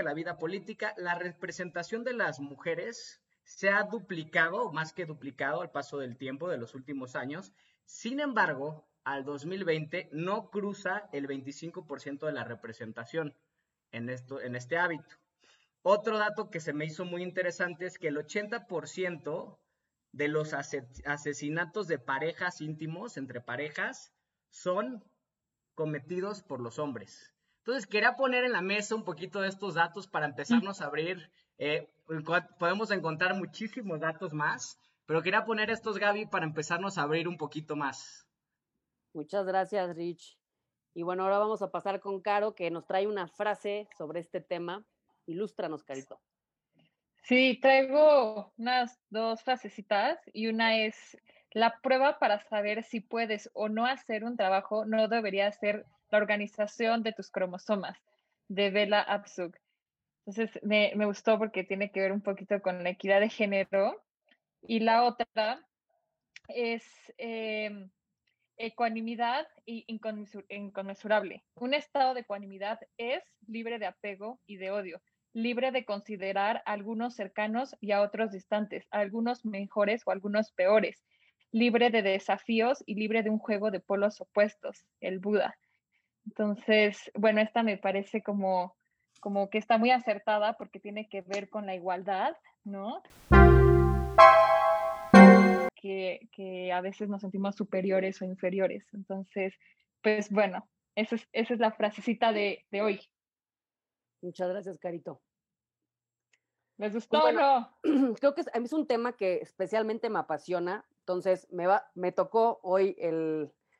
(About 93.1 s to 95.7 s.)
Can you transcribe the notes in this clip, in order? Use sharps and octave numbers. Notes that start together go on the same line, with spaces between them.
C2 F4 G4
E5 G5 G#5 C6 C#6
G3 A#3 F#4 C5 G5 C7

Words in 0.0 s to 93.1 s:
la vida política, la representación de las mujeres se ha duplicado, más que duplicado al paso del tiempo de los últimos años. Sin embargo, al 2020 no cruza el 25% de la representación en, esto, en este hábito. Otro dato que se me hizo muy interesante es que el 80% de los asesinatos de parejas íntimos, entre parejas, son cometidos por los hombres. Entonces, quería poner en la mesa un poquito de estos datos para empezarnos a abrir. Eh, podemos encontrar muchísimos datos más, pero quería poner estos, Gaby, para empezarnos a abrir un poquito más. Muchas gracias, Rich. Y bueno, ahora vamos a pasar con Caro, que nos trae una frase sobre este tema Ilústranos, Carito. Sí, traigo unas dos frasecitas y una es la prueba para saber si puedes o no hacer un trabajo no debería ser la organización de tus cromosomas, de Bella Abzug. Entonces me, gustó porque tiene que ver un poquito con la equidad de género. Y la otra es eh, ecuanimidad y inconmensurable. Un estado de ecuanimidad es libre de apego y de odio libre de considerar a algunos cercanos y a otros distantes, algunos mejores o algunos peores, libre de desafíos y libre de un juego de polos opuestos, el Buda. Entonces, bueno, esta me parece como, como que está muy acertada porque tiene que ver con la igualdad, ¿no?